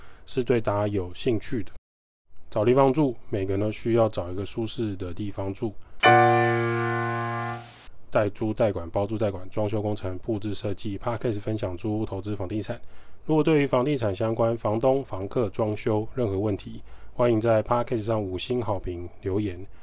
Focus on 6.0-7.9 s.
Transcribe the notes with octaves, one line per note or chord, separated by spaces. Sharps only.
A#2 D5 F#5 A6 D7 F#7